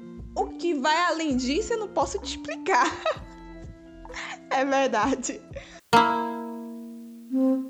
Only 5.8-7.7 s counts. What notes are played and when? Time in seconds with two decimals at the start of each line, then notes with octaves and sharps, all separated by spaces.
5.93 A#3 E4
7.31 C4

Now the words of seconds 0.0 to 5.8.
O que vai além disso eu não posso te explicar. é verdade.